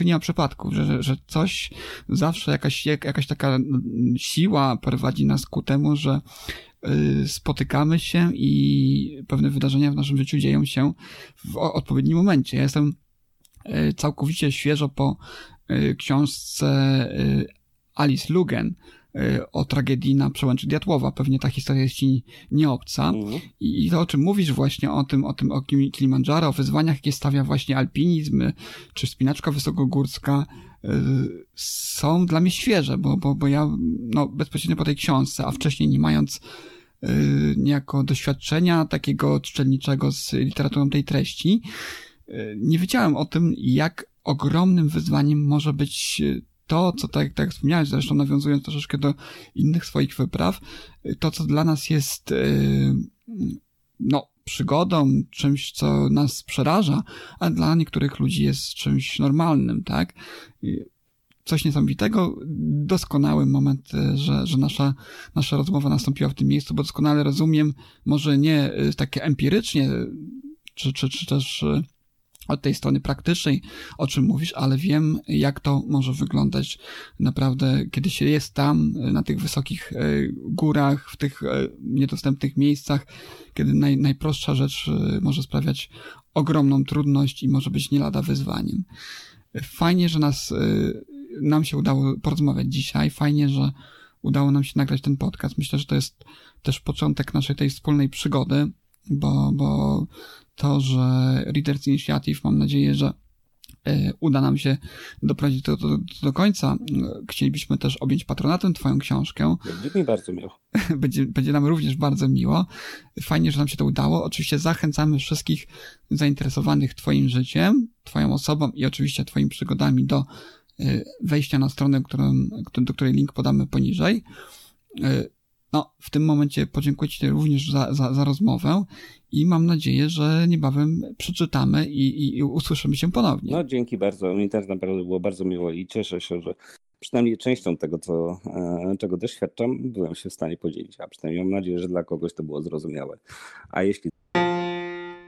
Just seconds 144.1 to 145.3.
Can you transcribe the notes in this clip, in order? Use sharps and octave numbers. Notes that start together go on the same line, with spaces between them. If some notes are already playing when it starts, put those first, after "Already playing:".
F3